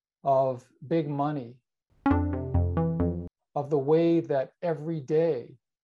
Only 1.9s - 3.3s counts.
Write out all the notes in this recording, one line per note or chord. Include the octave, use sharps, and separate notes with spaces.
C#4
F2 C4 D4
C3
F2
E3
F2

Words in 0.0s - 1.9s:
of big money,